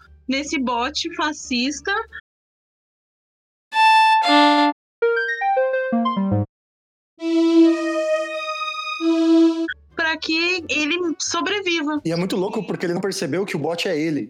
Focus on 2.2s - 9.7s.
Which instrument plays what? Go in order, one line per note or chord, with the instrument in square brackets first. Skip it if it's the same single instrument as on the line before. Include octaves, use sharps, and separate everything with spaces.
[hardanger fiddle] A5
D4 F5
[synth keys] A#4
G6
A#6
G5
C5
C5
A#3
C6
G3
G#2
[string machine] E4
D#5
D#6
E4